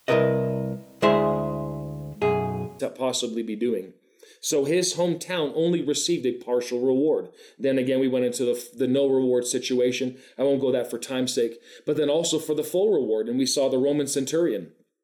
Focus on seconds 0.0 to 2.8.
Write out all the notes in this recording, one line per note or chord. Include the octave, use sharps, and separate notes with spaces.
C2 D3 E4 A#4 B4 D#5
D2 G#3 E4 G#4 C5 E5
B1 F#2 G#4